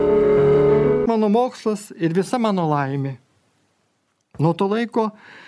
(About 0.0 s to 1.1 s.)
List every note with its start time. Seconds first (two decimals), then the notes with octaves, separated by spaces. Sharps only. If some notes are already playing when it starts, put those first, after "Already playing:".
Already playing: D2 D3 F#3 G#4
0.08 A3
0.23 F#3
0.37 D2
0.53 D3
0.69 A3
0.83 B3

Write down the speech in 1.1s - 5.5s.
mano mokslas ir visa mano laimė. Nuo to laiko